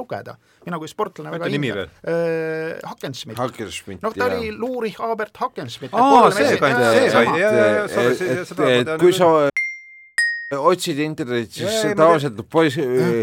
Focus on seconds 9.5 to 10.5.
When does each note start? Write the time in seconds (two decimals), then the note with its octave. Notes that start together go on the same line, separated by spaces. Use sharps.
9.57 C7
10.18 A#6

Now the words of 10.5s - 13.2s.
otsid internetis, Jaa, siis tavaliselt poiss,